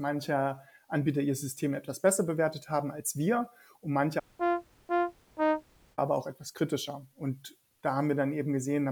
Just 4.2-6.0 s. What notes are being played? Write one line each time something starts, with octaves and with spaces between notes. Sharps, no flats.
F4
F4
D#4